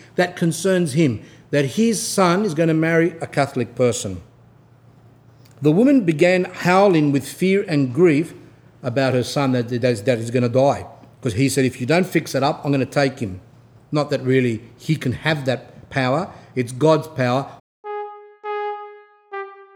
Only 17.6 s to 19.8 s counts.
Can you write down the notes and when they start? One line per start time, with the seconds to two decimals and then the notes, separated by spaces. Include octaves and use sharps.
17.85 G#4
18.44 G#4
19.32 G4